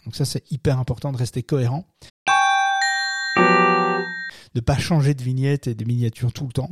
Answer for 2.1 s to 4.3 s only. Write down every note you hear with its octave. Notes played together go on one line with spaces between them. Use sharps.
G5 G#5 C#6 G6 E7
A#6
F3 F#3 B3 G4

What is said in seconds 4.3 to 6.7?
de pas changer de vignette et de miniatures tout le temps.